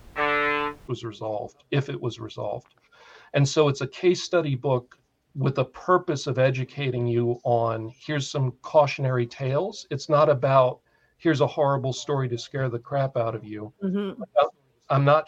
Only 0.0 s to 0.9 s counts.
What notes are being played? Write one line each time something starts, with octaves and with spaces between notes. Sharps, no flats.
D3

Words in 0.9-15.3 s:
was resolved, if it was resolved. And so it's a case study book with a purpose of educating you on here's some cautionary tales. It's not about here's a horrible story to scare the crap out of you. Mm-hmm. I'm not